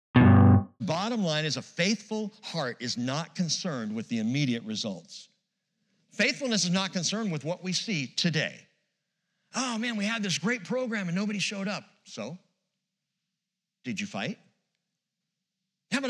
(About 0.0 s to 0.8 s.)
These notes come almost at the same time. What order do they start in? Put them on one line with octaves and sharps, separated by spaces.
B2 E2 G2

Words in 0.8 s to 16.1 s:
bottom line is a faithful heart is not concerned with the immediate results. Faithfulness is not concerned with what we see today. Oh man, we had this great program and nobody showed up. So, did you fight? Yeah, but